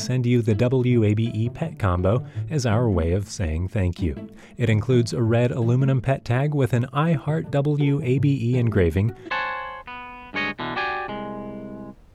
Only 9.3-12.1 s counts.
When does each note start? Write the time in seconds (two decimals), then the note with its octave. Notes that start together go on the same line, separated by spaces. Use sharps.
9.31 C5 C#5 F#5 G#5 A5
9.87 B3
10.33 D2 G2 G#3 C#5 D#5
10.59 B2 D3 E3
10.76 F#4 G4 D5 G5 G#5
11.08 C2 G#3